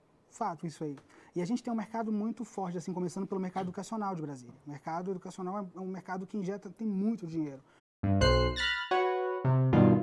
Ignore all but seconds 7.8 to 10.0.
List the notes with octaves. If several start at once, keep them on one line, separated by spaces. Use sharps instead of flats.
G2
B1 C5 F#6 C7
B5 F6 F#6 A6 A#6
F#4 B4 C#5 F#5
C3
G2 B2 D#3 F4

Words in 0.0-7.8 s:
Fato isso aí. E a gente tem um mercado muito forte, assim, começando pelo mercado educacional de Brasília. O mercado educacional é um mercado que injeta, tem muito dinheiro.